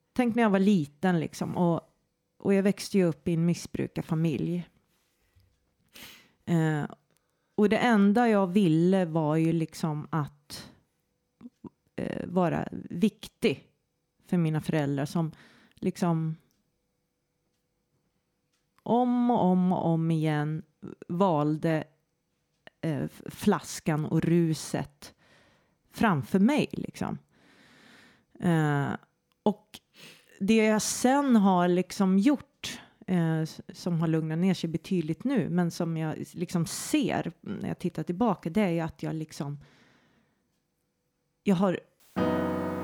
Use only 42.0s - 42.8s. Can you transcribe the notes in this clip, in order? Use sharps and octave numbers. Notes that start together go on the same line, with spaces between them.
F#1 F#2 E3 B3 D#4